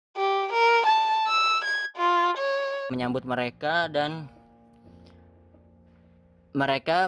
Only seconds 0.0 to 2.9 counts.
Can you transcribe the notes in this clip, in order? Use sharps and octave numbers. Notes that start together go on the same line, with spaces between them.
G4
A#4
A5
E6
G#6
F4
C#5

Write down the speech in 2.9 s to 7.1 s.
menyambut mereka dan mereka